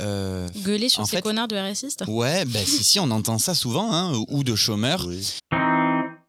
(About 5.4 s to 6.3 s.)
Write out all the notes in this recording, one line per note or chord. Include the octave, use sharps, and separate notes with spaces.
E3 C4 D#4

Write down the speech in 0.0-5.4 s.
euh, Gueuler sur ces fait- connards de RSistes. Ouais, ben si, si, on entend ça souvent, hein, ou de chômeurs. Oui.